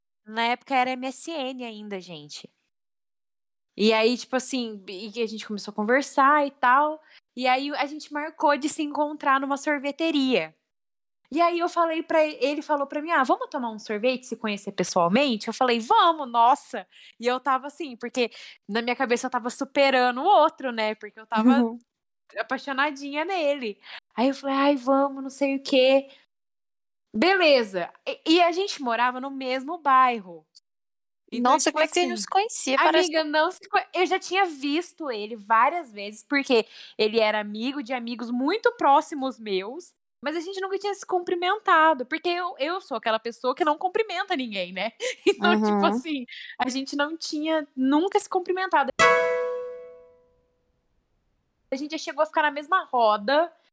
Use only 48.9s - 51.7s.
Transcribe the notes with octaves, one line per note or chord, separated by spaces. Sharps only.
B4 C#5 E5